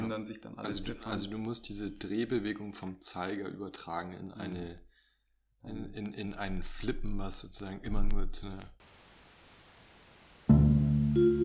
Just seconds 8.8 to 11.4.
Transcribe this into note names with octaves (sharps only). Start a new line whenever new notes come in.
D2 D3 A3
F4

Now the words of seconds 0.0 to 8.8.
ändern sich dann alle also Du, also du musst diese Drehbewegung vom Zeiger übertragen in eine in, in, in einen Flippen, was sozusagen immer nur zu einer